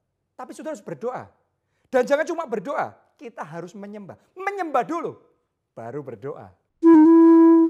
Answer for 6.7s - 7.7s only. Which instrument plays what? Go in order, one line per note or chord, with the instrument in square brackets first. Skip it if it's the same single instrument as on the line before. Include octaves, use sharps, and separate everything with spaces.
[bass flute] E4
D#4
E4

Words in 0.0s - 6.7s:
tapi sudah harus berdoa. Dan jangan cuma berdoa, kita harus menyembah. Menyembah dulu, baru berdoa.